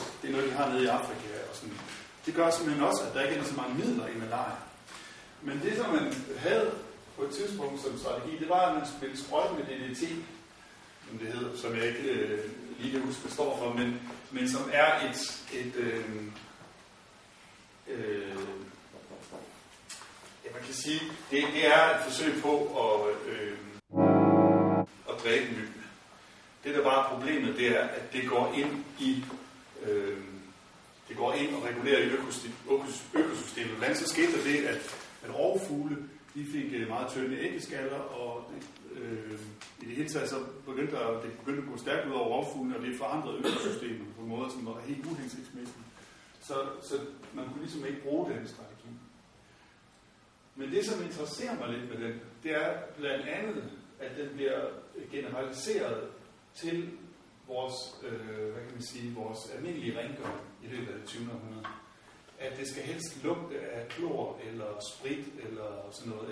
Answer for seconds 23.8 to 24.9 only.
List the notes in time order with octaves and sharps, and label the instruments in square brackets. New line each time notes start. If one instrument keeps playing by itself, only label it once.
[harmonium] G#2 D#3 F#3 C#4 E4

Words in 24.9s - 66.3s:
at dræbe myg. Det, der bare er problemet, det er, at det går ind i øh, det går ind og regulerer i økosystemet. Hvordan så skete der det, at, at rovfugle de fik øh, meget tynde æggeskaller, og øh, i det hele taget så begyndte der, det begyndte at gå stærkt ud over rovfuglene, og det forandrede økosystemet på en måde, som var helt uhensigtsmæssigt. Så, så man kunne ligesom ikke bruge den strategi. Men det, som interesserer mig lidt med den, det er blandt andet, at den bliver generaliseret til vores, øh, hvad kan man sige, vores almindelige rengøring i løbet af det 20. århundrede. At det skal helst lugte af klor eller sprit eller sådan noget.